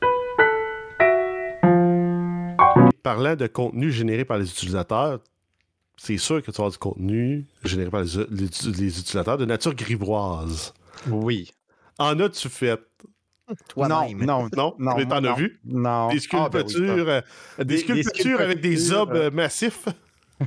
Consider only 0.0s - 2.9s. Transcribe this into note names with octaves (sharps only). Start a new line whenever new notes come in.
B4
A4 F#6 B6
F#4 E5 A#6 D7
F3
D5 F#5 G5 C6 C#6
B2 F#3 B3 C#4 F4